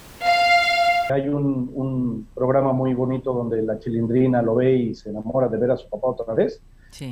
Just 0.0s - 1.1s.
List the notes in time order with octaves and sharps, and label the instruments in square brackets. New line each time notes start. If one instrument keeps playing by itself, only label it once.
[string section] F5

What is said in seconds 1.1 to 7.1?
hay un, un programa muy bonito donde la chilindrina lo ve y se enamora de ver a su papá otra vez. Sí.